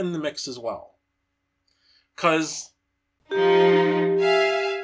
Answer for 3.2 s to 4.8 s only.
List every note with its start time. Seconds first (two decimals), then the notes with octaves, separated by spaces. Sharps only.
3.31 F3 D#4 G4
4.21 E5 F5 G#5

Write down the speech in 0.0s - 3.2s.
in the mix as well. Cause